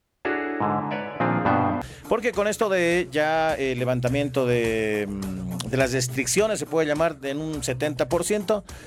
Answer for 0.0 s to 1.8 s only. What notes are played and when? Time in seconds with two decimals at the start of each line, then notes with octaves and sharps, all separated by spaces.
0.25 D4 E4 F#4 G#4 A4 C#5
0.60 G#2 D3
0.91 B4 C#5 D5 E5
1.20 A#2 D#3 F3 C4 D4 G#4
1.45 G2 B2 B3 D4 C5 E5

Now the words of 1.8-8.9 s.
Porque con esto de ya el levantamiento de, mm, de las restricciones, se puede llamar en un 70%,